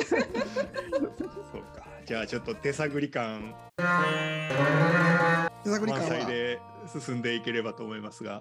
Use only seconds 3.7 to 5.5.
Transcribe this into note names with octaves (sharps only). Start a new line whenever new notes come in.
F3
D#3
C3
C#3
D3
D#3
E3
F3
E3
F3
E3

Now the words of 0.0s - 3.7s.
そうか。じゃあちょっと手探り感満